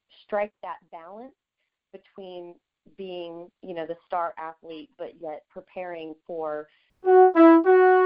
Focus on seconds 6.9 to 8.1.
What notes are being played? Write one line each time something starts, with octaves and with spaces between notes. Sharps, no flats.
F#4
E4
F#4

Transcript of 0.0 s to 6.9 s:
strike that balance between being, you know, the star athlete but yet preparing for